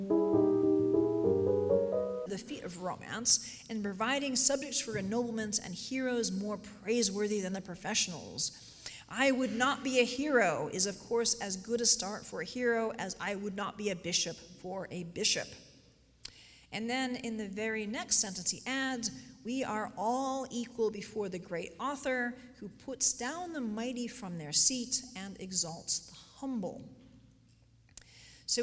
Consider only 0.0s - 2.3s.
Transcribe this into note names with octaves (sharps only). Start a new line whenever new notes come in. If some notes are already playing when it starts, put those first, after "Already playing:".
Already playing: G3
E4 G#4
A#2 D#4 G4
D#4 G4
A#2
E4 G#4
G2 G4 A#4
G#4 B4
G3 A#4 C#5
B4 D#5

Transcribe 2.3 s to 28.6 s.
the feet of romance and providing subjects for ennoblements and heroes more praiseworthy than the professionals. I would not be a hero is, of course, as good a start for a hero as I would not be a bishop for a bishop. And then in the very next sentence, he adds, We are all equal before the great author who puts down the mighty from their seat and exalts the humble. So